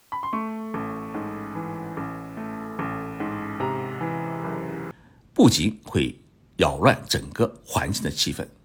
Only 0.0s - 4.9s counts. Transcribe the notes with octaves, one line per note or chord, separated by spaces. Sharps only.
B5
C6
A3 C#6
A1
G#2
E3
A1
A3
A1
G#2
C3 A#5
E3
F#1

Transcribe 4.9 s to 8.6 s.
不仅会扰乱整个环境的气氛，